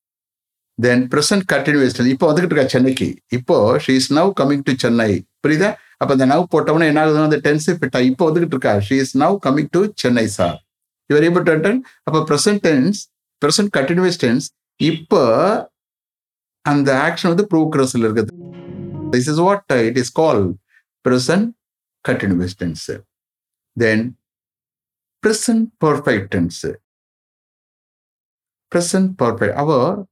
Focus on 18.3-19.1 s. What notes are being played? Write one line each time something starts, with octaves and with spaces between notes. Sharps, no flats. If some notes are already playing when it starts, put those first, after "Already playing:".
Already playing: F3
C#3
G1
D#4